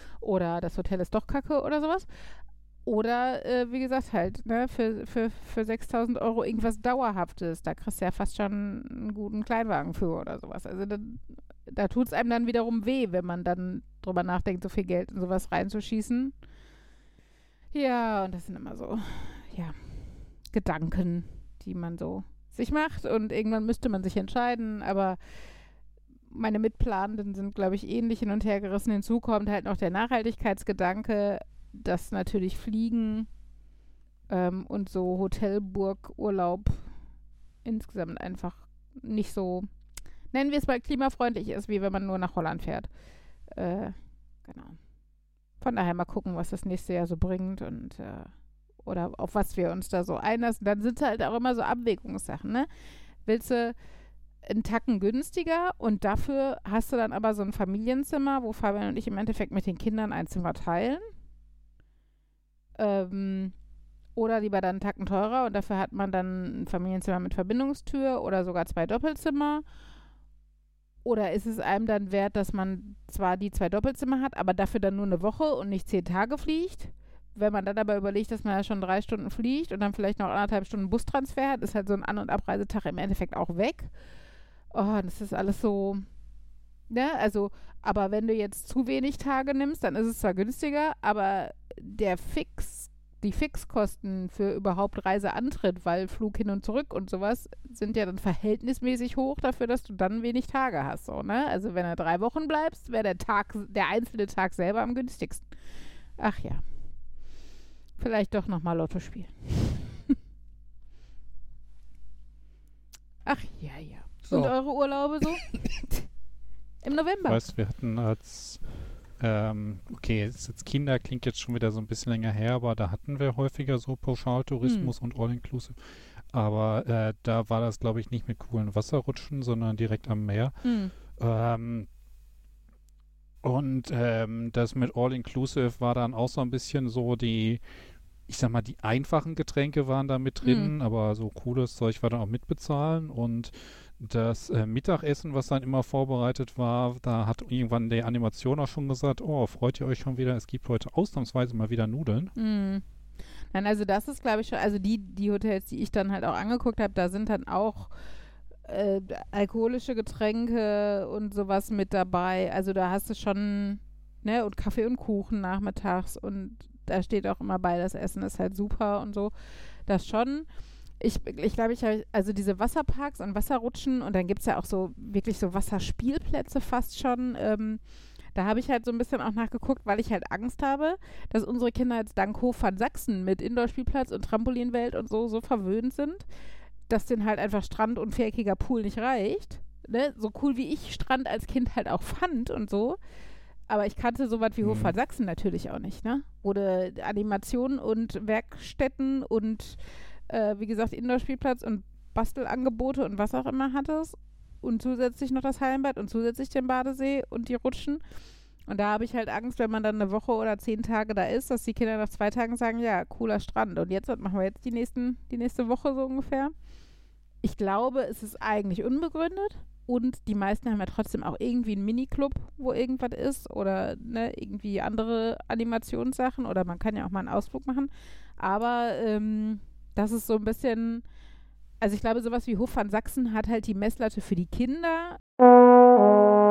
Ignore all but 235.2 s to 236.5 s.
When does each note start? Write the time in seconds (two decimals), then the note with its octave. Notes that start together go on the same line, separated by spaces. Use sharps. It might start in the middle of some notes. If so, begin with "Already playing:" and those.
235.41 B3
235.97 G#3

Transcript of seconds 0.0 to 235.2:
oder das Hotel ist doch kacke oder sowas. Oder, äh, wie gesagt, halt, ne, für, für, für 6000 Euro irgendwas Dauerhaftes. Da kriegst du ja fast schon einen guten Kleinwagen für oder sowas. Also da, da tut es einem dann wiederum weh, wenn man dann drüber nachdenkt, so viel Geld in sowas reinzuschießen. Ja, und das sind immer so, ja, Gedanken, die man so sich macht. Und irgendwann müsste man sich entscheiden, aber meine Mitplanenden sind, glaube ich, ähnlich hin und her gerissen. Hinzu kommt halt noch der Nachhaltigkeitsgedanke, dass natürlich Fliegen ähm, und so Hotelburg-Urlaub insgesamt einfach nicht so, nennen wir es mal, klimafreundlich ist, wie wenn man nur nach Holland fährt. Äh, genau. Von daher mal gucken, was das nächste Jahr so bringt und äh, oder auf was wir uns da so einlassen. Dann sind halt auch immer so Abwägungssachen, ne? Willst du einen Tacken günstiger und dafür hast du dann aber so ein Familienzimmer, wo Fabian und ich im Endeffekt mit den Kindern ein Zimmer teilen. Ähm, oder lieber dann einen Tacken teurer und dafür hat man dann ein Familienzimmer mit Verbindungstür oder sogar zwei Doppelzimmer. Oder ist es einem dann wert, dass man zwar die zwei Doppelzimmer hat, aber dafür dann nur eine Woche und nicht zehn Tage fliegt? Wenn man dann aber überlegt, dass man ja schon drei Stunden fliegt und dann vielleicht noch anderthalb Stunden Bustransfer hat, ist halt so ein An- und Abreisetag im Endeffekt auch weg. Oh, das ist alles so. Ne, also, aber wenn du jetzt zu wenig Tage nimmst, dann ist es zwar günstiger, aber der Fix, die Fixkosten für überhaupt Reiseantritt, weil Flug hin und zurück und sowas, sind ja dann verhältnismäßig hoch dafür, dass du dann wenig Tage hast. So, ne? Also wenn du drei Wochen bleibst, wäre der Tag, der einzelne Tag selber am günstigsten. Ach ja. Vielleicht doch nochmal Lotto spielen. Ach ja, ja. So. Und eure Urlaube so? Im November. Weißt wir hatten als ähm, okay, jetzt, jetzt Kinder klingt jetzt schon wieder so ein bisschen länger her, aber da hatten wir häufiger so Pauschaltourismus Hm. und All-Inclusive. Aber äh, da war das, glaube ich, nicht mit coolen Wasserrutschen, sondern direkt am Meer. Hm. Ähm, und ähm, das mit All-Inclusive war dann auch so ein bisschen so die, ich sag mal, die einfachen Getränke waren da mit drin, aber so cooles Zeug war dann auch mitbezahlen. Und das äh, Mittagessen, was dann immer vorbereitet war, da hat irgendwann die Animation auch schon gesagt, oh, freut ihr euch schon wieder, es gibt heute ausnahmsweise mal wieder Nudeln. Mm. Nein, also das ist, glaube ich, schon, also die, die Hotels, die ich dann halt auch angeguckt habe, da sind dann auch äh, alkoholische Getränke und sowas mit dabei. Also da hast du schon, ne, und Kaffee und Kuchen nachmittags und da steht auch immer bei, das Essen ist halt super und so. Das schon. Ich, ich glaube, ich habe, also diese Wasserparks und Wasserrutschen und dann gibt es ja auch so wirklich so Wasserspielplätze fast schon. Ähm, da habe ich halt so ein bisschen auch nachgeguckt, weil ich halt Angst habe, dass unsere Kinder jetzt dank Hof van Sachsen mit Indoor-Spielplatz und Trampolinwelt und so so verwöhnt sind, dass denen halt einfach Strand und viereckiger Pool nicht reicht. Ne? So cool wie ich Strand als Kind halt auch fand und so. Aber ich kannte so was wie Hof Mhm. van Sachsen natürlich auch nicht, ne? Du Animationen und Werkstätten und äh, wie gesagt Indoor-Spielplatz und Bastelangebote und was auch immer hattest und zusätzlich noch das Hallenbad und zusätzlich den Badesee und die Rutschen. Und da habe ich halt Angst, wenn man dann eine Woche oder zehn Tage da ist, dass die Kinder nach zwei Tagen sagen, ja, cooler Strand. Und jetzt, was machen wir jetzt die, nächsten, die nächste Woche so ungefähr? Ich glaube, es ist eigentlich unbegründet. Und die meisten haben ja trotzdem auch irgendwie einen Miniclub, wo irgendwas ist oder ne, irgendwie andere Animationssachen oder man kann ja auch mal einen Ausflug machen. Aber ähm, das ist so ein bisschen, also ich glaube, sowas wie Hof van Sachsen hat halt die Messlatte für die Kinder